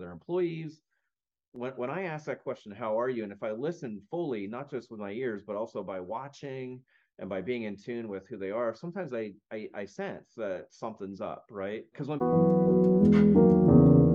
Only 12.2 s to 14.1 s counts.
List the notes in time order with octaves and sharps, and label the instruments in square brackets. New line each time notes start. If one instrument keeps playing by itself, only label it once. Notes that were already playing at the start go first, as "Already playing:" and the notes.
Already playing: [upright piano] E3 B3 F#4 B4
[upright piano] E3 [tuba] F#3
[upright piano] B3 F#4 B4
[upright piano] E2 [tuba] G#3
[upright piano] D#3 A#3 [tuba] F#3
[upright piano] E2 [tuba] C#3